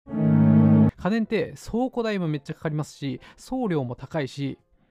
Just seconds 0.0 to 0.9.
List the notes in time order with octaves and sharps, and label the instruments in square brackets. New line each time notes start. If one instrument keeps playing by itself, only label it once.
[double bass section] G#2 D#3 A3 C#4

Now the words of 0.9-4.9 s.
家電って倉庫代もめっちゃかかりますし、送料も高いし、